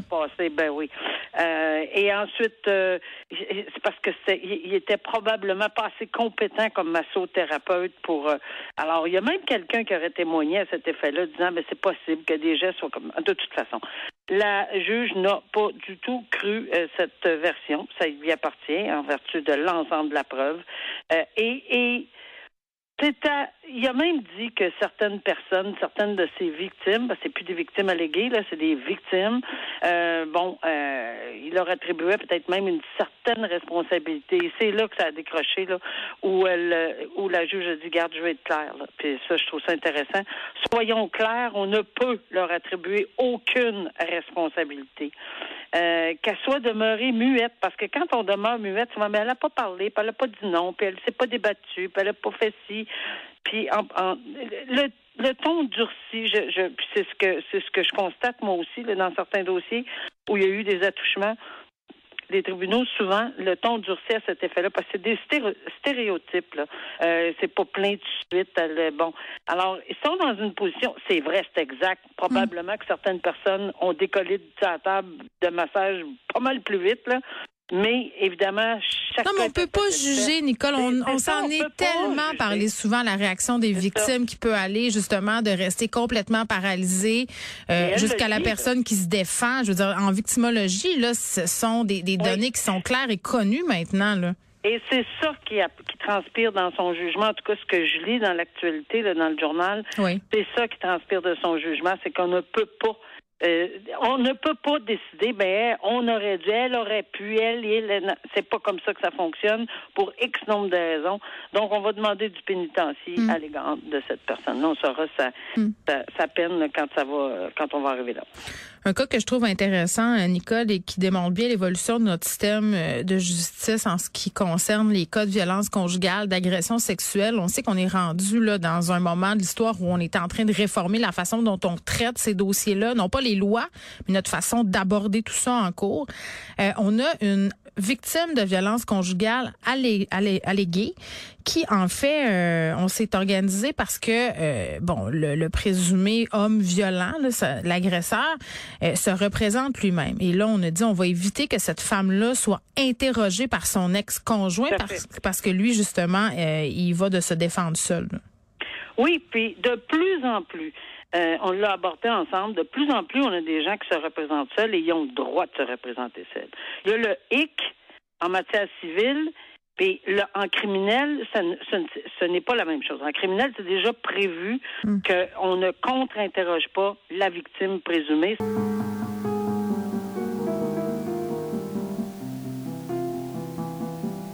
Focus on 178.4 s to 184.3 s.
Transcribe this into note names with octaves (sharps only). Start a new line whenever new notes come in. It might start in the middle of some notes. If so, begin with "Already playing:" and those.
Already playing: G#2 A4
G#2
G#2
G#2
G#2 G#4
G#2
G3
G3
A#3 F#4
D#3
E4
D#3
E4
A#3
D#3 F4
D#3
G3
G3
G3
C3
C3
E3
C3 F4
C3
E3
E3
E3
G3